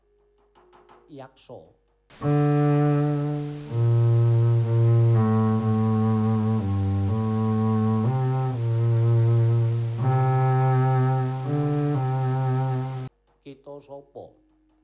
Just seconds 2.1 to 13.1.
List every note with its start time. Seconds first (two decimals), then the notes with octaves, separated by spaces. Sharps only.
2.23 D3
3.69 A#2
4.66 A#2
5.14 A2
5.63 A2
6.60 G2
7.08 A2
8.06 C3
8.55 A#2
10.00 C3
11.46 D3
11.94 C3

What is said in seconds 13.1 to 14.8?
kita sapa